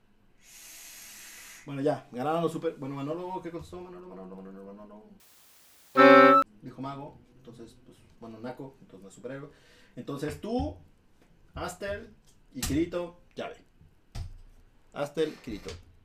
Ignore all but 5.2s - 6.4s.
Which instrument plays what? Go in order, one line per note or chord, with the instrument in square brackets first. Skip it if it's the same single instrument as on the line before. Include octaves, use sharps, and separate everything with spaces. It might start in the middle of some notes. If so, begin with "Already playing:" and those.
[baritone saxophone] C3 [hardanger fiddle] C#4 [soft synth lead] E6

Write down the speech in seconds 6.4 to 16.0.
Dijo Mago. Entonces, pues, bueno, Naco, entonces no es superhéroe. Entonces tú, Astel y Kirito, llave. Astel, Kirito.